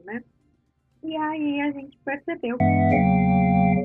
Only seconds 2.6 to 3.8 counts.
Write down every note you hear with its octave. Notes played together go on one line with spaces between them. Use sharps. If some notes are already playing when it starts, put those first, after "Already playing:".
Already playing: G2 E3 G#3 B3 E5 F#5
E2 C#3 F#3 A#3 F5 G5